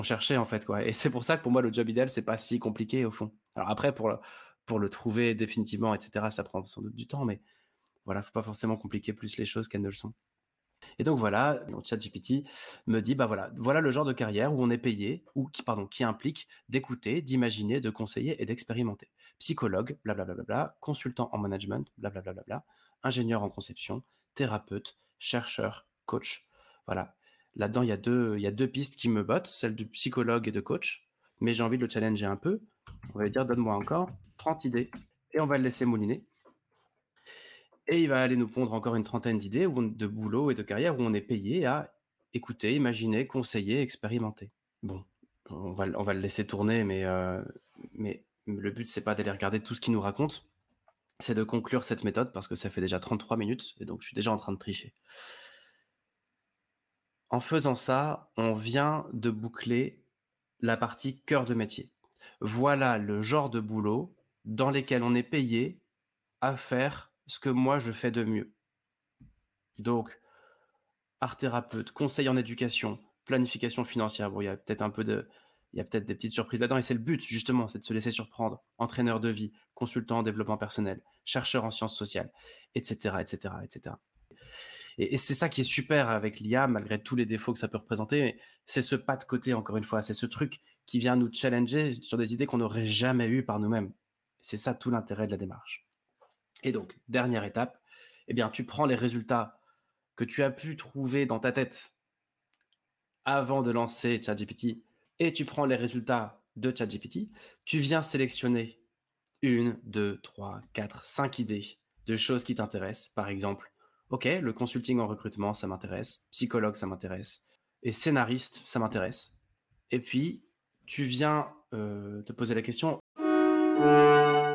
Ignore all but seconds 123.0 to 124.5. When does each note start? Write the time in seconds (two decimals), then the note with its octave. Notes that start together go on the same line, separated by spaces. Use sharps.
123.19 D#4 F#4
123.78 D3 F#5